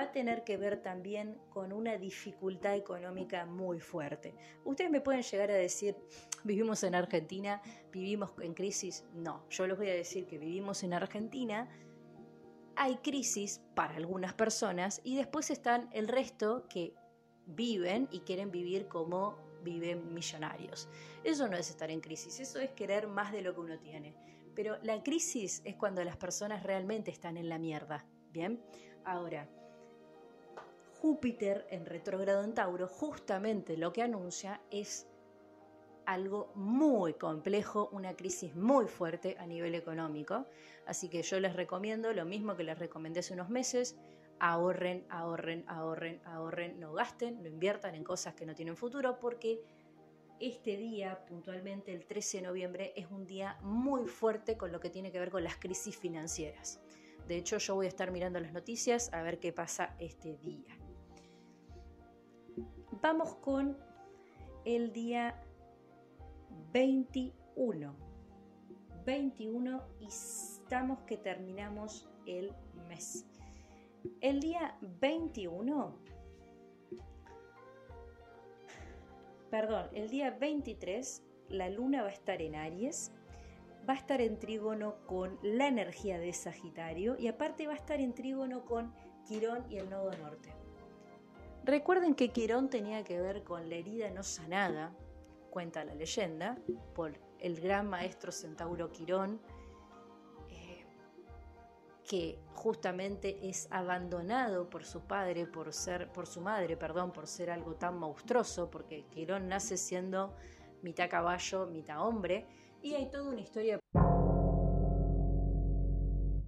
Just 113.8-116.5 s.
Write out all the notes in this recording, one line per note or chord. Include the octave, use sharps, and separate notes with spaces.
G1 F#2 C#3 F3